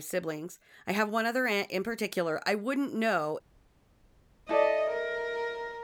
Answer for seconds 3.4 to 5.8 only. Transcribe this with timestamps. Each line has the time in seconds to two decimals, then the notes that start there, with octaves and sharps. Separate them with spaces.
4.49 E4 A4 D5 D#5
4.91 A#4